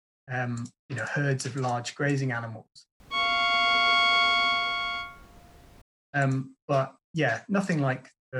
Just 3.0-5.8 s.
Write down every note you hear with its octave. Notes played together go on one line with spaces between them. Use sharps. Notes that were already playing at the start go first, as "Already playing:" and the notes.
F5 C#6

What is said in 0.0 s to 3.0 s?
um, you know, herds of large grazing animals.